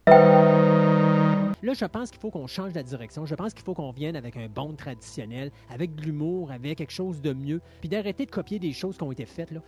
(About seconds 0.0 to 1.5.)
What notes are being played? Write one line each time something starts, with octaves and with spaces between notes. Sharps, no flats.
D#3 G3 B4 C5 E5 G5